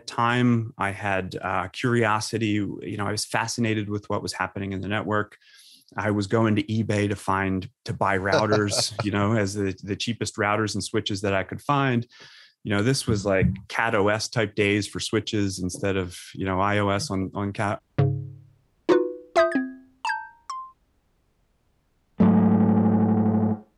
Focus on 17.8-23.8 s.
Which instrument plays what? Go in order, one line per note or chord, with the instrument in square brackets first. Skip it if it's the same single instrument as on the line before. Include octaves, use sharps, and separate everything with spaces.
[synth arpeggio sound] G#2 C#3
D#4 F4 F#4 B4
F4 E5 D#6 G6
C4 G#6
A5 A#5 G6
C6
[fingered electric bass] G#2 F#3 A3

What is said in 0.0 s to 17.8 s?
time, I had uh, curiosity. You know, I was fascinated with what was happening in the network. I was going to eBay to find to buy routers, you know, as the, the cheapest routers and switches that I could find. You know, this was like Cat OS type days for switches instead of you know IOS on on cat